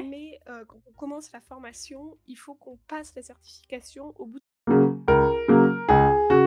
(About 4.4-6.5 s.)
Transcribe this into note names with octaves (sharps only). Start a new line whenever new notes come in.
C#3 F#3 A#3
C#2 A#4
C#3 F#3 A#3
C#2 G#4
C#3 F#4